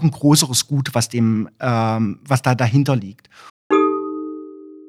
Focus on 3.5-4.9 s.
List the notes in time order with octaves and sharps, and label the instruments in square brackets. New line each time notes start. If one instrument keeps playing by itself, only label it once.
[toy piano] D#4 G4 A4 D#6